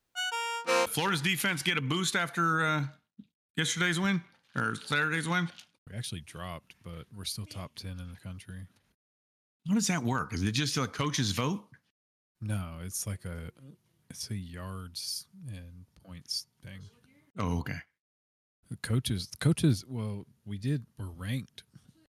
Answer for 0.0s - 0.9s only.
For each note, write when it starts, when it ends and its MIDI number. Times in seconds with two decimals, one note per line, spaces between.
0.16 0.27 78
0.31 0.59 70
0.67 0.83 53
0.67 0.83 58
0.67 0.83 60
0.67 0.83 72